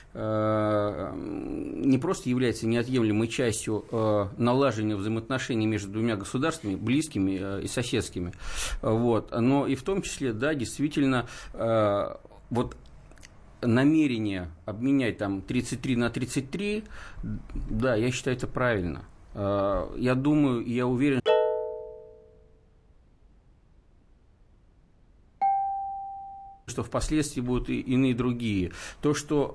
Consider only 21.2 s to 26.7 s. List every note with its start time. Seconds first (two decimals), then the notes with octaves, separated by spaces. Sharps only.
21.26 A4 B4 D#5 A5
25.42 G5